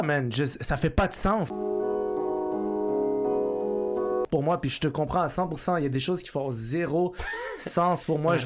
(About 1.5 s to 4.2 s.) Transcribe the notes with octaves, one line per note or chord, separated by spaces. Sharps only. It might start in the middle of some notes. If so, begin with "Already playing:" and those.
Already playing: D#3 G#3 D#4 F#4
B3 F#4
D#3
G#3 D#4
C#3
F#3 B3
G#3
B3 F#4